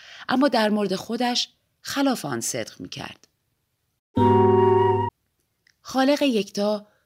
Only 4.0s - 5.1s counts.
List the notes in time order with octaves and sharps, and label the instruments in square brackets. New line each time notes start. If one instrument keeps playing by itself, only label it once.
[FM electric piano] G#2 B3 [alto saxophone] F#4 [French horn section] G4 [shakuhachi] A#5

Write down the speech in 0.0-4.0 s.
اما در مورد خودش خلاف آن صدق می کرد.